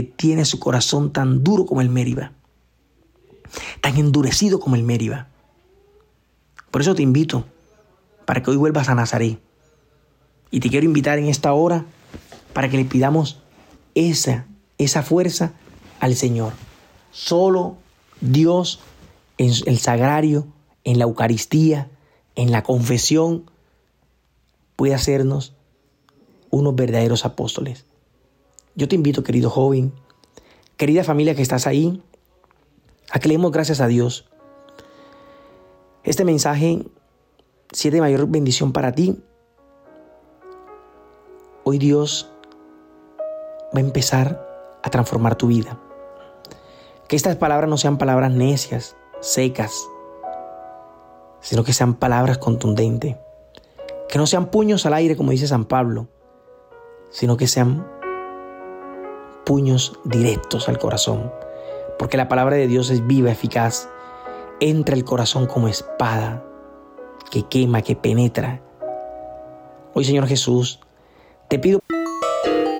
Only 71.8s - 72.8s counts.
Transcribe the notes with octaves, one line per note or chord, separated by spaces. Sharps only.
E4 E5
C#6
B4 C#5 D#5 E5 D6 E6
D#4 F4 G#4 A#4 B4 F5
G5